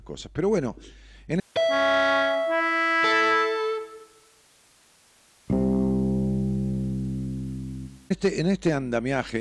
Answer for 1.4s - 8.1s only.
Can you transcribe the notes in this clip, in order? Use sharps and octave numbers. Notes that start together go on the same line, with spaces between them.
E5
C#4
E4
A4
C2 C3